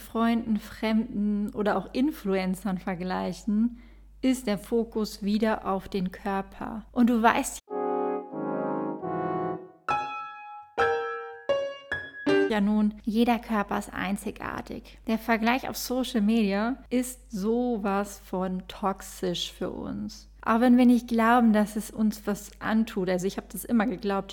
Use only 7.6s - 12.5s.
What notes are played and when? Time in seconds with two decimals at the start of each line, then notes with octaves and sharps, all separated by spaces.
7.70 F#3 C4 D4 F#4 G#4
8.32 D#3 F#3 G#3 C4 C#4 D#4
9.02 C2 G#2 E3 F3 F4 F#4
9.89 G#5 E6
10.78 A#4 G5 E6 G6 G#6
11.49 C#5
11.92 G#6
12.27 D4 G4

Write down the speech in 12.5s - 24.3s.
ja nun, jeder Körper ist einzigartig. Der Vergleich auf Social Media ist sowas von toxisch für uns. Auch wenn wir nicht glauben, dass es uns was antut. Also ich habe das immer geglaubt.